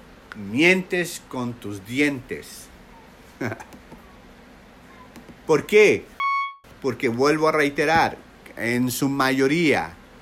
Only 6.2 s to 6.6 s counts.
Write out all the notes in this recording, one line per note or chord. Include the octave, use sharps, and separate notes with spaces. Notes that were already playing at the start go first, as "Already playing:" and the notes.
Already playing: C#6